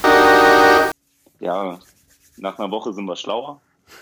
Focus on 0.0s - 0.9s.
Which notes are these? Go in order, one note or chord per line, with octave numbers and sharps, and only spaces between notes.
D4 D#4 F#4 G4 A#4